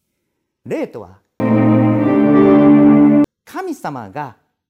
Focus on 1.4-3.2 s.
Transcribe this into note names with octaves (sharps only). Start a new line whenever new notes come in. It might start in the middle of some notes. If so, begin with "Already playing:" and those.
Already playing: A#2 A3 C4 D#4
D3 A3 D4 G4
G4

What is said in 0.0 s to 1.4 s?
霊とは